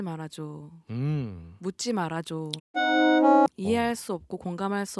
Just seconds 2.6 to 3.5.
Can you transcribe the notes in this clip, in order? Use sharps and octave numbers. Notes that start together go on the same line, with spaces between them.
C4 D#4 F#5
C#4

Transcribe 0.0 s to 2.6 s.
말아줘. 음. 묻지 말아줘.